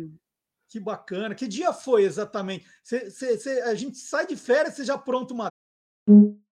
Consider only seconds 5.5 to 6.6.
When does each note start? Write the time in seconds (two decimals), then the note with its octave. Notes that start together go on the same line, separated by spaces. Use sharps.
6.08 G#3